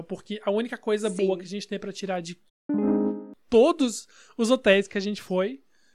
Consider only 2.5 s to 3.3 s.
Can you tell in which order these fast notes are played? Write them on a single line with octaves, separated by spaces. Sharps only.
D4 G#3 G#4 C4 D#4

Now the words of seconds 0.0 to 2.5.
porque a única coisa Sim. boa que a gente tem pra tirar de